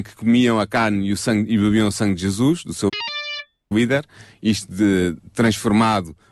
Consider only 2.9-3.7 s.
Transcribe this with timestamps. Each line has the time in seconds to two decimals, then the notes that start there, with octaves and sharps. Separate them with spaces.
2.93 G#4
3.00 A#5
3.07 D5